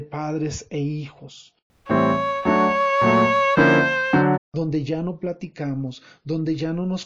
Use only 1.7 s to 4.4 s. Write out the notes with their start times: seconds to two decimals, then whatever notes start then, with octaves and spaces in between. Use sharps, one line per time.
1.89 A2 E3 G3 C4 C#5
2.45 F#3 A3 D4 F#4 C#5
3.01 A#2 F#3 A3
3.57 D3 F3 A#3 C#4 E4 C5
4.13 D3 F#3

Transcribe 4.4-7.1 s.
donde ya no platicamos, donde ya no nos